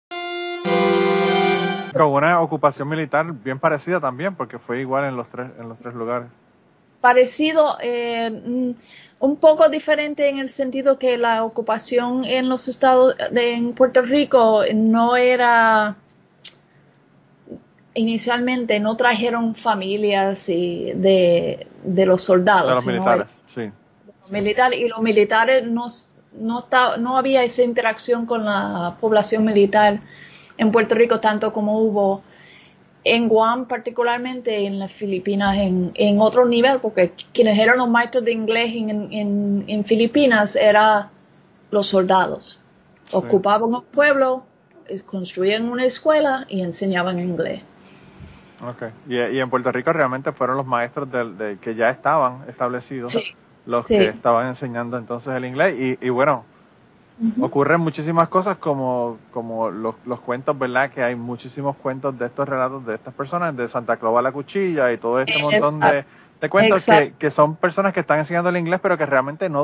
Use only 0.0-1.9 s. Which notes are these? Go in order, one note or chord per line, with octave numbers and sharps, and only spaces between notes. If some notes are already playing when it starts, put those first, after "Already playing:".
F4
F3 G3 F4 B4
F#5 G5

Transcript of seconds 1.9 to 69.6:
con una ocupación militar bien parecida también, porque fue igual en los tres, en los tres lugares. parecido, eh, un poco diferente en el sentido que la ocupación en los estados, de, en Puerto Rico no era, inicialmente no trajeron familias y de, de los soldados. De los militares, sí. de los militares, y los militares no, no, está- no había esa interacción con la población militar en Puerto Rico tanto como hubo en Guam particularmente, en las Filipinas en, en otro nivel, porque quienes eran los maestros de inglés en, en, en Filipinas eran los soldados. Ocupaban un pueblo, eh, construían una escuela y enseñaban inglés. Okay. Y, y en Puerto Rico realmente fueron los maestros del- de, que ya estaban establecidos Sí. los sí. que estaban enseñando entonces el inglés. Y, y bueno, ocurren muchísimas cosas como, como los, los cuentos, ¿verdad? Que hay muchísimos cuentos de estos relatos de estas personas, de Santa Claus a la cuchilla y todo este montón de, de cuentos que, que son personas que están enseñando el inglés pero que realmente no